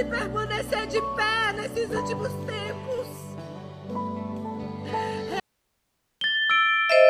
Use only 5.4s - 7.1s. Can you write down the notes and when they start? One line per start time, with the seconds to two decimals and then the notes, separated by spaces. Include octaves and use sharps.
6.21 A6 G7
6.50 E6 D7
6.90 C5 D#5 E5